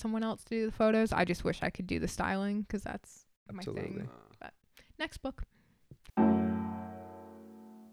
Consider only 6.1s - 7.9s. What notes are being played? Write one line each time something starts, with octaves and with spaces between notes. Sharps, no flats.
F#2 A2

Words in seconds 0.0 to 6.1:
someone else to do the photos. I just wish I could do the styling because that's my Absolutely. thing. Uh, Next book.